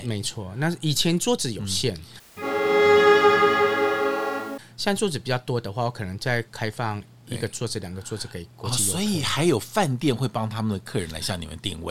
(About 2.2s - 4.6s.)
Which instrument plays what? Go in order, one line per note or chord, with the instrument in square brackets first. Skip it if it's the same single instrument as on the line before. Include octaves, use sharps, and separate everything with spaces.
[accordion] A2 C#4 [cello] G#4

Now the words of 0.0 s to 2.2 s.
没错，那以前桌子有限，嗯、